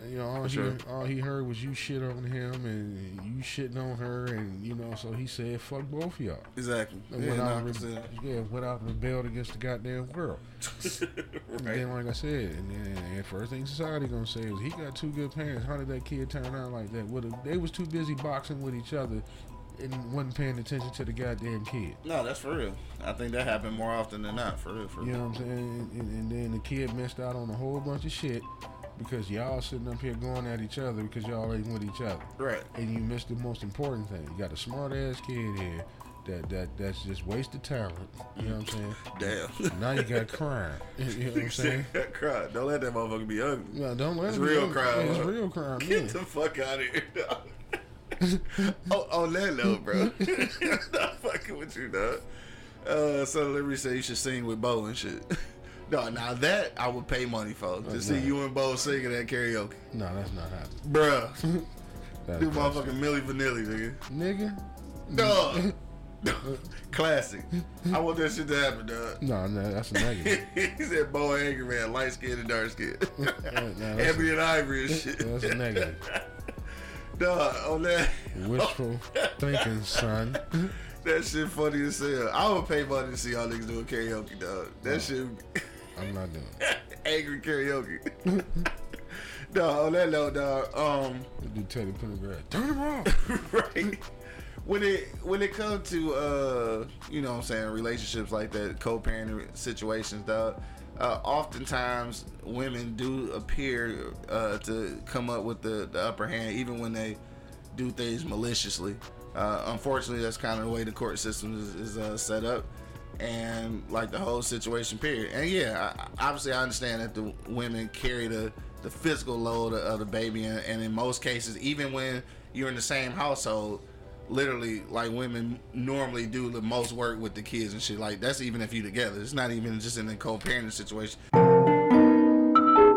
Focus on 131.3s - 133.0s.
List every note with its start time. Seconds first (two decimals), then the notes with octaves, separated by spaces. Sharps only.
131.33 C3 F3 A#4 A5
131.67 D4
131.90 B3 C#4 D#4
132.55 E6
132.76 G4 G#4 A5